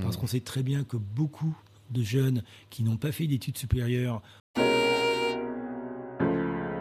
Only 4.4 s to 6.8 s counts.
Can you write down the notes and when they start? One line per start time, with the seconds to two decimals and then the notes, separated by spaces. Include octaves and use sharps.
4.56 C2 B2 G#3 C#4 A#4
6.20 C#2 C#3 F3 A3